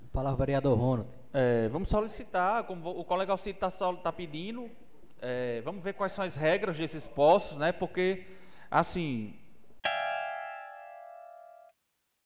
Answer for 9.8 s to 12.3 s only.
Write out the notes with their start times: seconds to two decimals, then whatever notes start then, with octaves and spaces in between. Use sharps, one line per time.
9.85 D5 E5 F5 G5 G#5